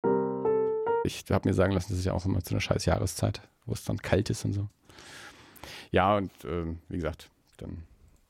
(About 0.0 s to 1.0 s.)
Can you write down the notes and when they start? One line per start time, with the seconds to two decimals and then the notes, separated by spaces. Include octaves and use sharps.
0.04 C3 G3 C4 A#4
0.45 A4
0.86 A#4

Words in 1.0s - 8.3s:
ich habe mir sagen lassen, das ist ja auch immer zu einer scheiß Jahreszeit, wo es dann kalt ist und so. Ja, und ähm, wie gesagt, dann,